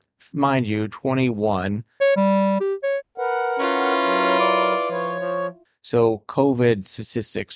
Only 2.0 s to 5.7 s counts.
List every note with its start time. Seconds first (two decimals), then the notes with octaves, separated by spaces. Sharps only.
2.01 C#5
2.17 G3
2.61 G4
2.83 C#5
3.18 A#4 B4 F#5
3.59 C#4 E4 F4
4.04 F#3 A#4
4.40 D5
4.91 F3 C#5
5.20 F3